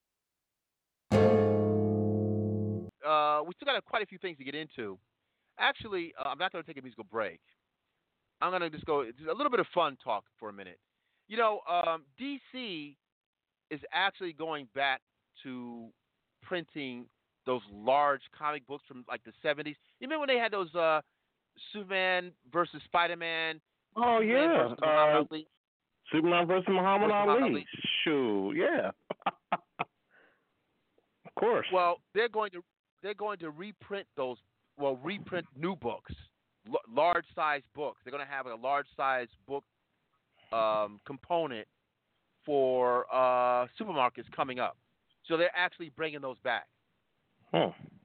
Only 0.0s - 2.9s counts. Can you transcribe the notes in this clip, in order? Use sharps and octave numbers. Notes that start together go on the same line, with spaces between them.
G#2 F3 A3